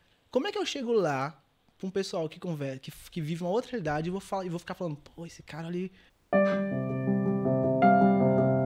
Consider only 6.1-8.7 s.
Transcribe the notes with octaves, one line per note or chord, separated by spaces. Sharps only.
G3 D5
G3
C3
C3
G3
G3
C3
C3
G3 F5
G3
C3
C3